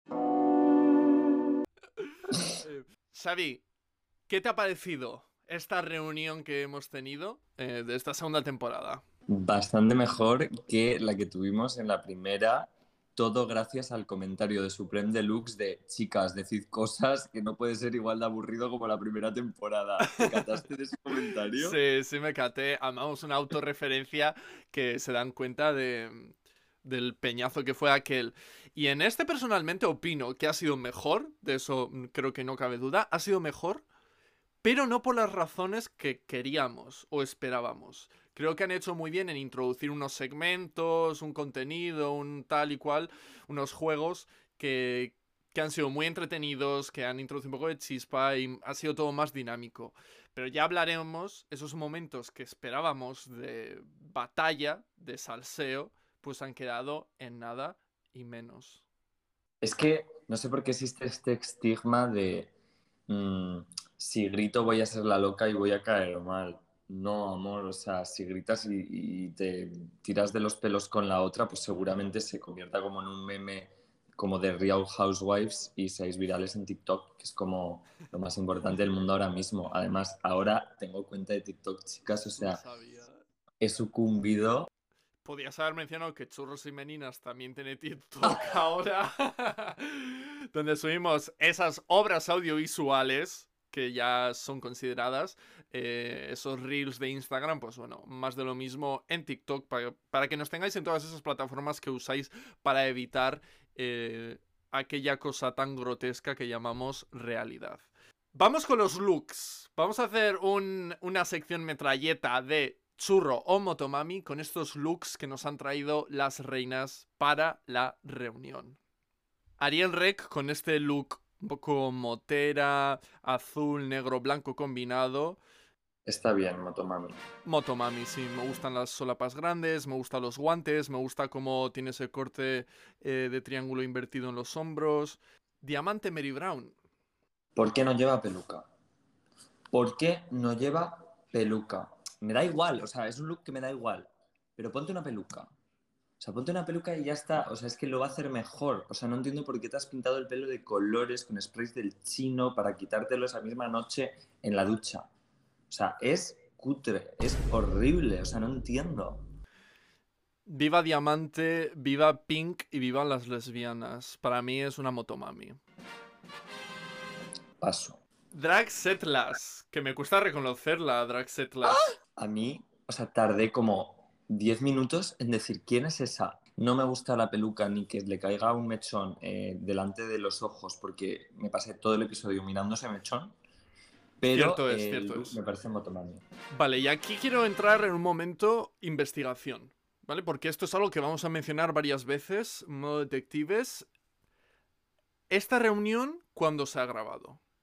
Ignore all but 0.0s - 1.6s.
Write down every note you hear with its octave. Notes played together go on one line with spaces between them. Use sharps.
B2 F3 D4